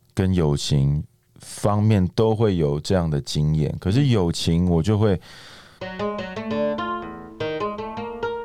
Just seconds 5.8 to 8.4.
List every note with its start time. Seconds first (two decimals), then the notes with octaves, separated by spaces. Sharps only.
5.81 F#3
5.99 G#3
6.18 F#3
6.36 A3
6.51 D3
6.78 F4
7.02 E2
7.40 D#3
7.60 G#3
7.78 A3
7.97 A#3
8.23 A#4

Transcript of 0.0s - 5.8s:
跟友情方面都会有这样的经验。可是友情我就会，